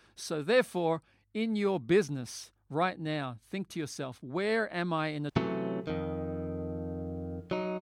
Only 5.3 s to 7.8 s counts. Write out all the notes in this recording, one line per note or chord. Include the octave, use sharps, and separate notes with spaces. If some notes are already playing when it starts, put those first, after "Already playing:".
C3 E3 F#3 A3 C#4
F2 D#3
F#3 D#4